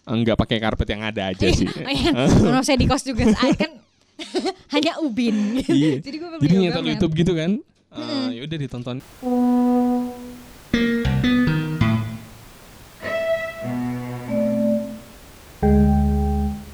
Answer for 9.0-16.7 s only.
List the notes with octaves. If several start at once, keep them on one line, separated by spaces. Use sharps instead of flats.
B3
A#3
C2
B3
D#3
A2
E5
B2
A3 C4 D5
D2 G#3 G5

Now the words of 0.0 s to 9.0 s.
Enggak pakai karpet yang ada aja sih. Oh iya, saya di kos juga saya kan hanya ubin. Iya. Jadi gue beli Jadi nyetel. YouTube gitu kan. Uh, ya udah ditonton.